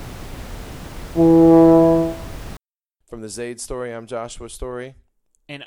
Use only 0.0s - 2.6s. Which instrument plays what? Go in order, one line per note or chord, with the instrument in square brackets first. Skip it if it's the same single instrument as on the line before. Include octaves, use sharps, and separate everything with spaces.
[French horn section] E3 E4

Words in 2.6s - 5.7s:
from the zaid story i'm joshua story And